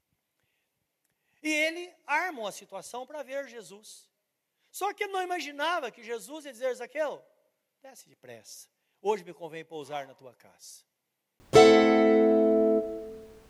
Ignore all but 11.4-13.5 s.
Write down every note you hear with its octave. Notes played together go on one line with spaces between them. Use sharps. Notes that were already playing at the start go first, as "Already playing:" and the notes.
A3 C4 E4 A4 E5 F#5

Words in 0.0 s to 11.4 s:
E ele arma uma situação para ver Jesus. Só que ele não imaginava que Jesus ia dizer, Zaqueu, desce depressa, hoje me convém pousar na tua casa.